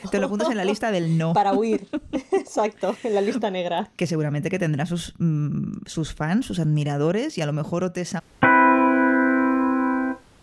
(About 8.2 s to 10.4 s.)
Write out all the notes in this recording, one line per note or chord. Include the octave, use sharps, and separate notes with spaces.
C4 E4 B4